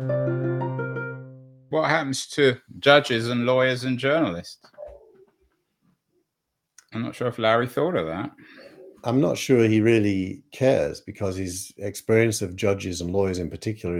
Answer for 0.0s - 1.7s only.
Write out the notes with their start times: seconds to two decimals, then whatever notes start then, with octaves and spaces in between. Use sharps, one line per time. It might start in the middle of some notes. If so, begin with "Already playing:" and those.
Already playing: C3
0.09 D5
0.27 F4
0.44 F4
0.61 A#5
0.78 A#4
0.96 A#4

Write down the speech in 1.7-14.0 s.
What happens to judges and lawyers and journalists? I'm not sure if Larry thought of that. I'm not sure he really cares because his experience of judges and lawyers in particular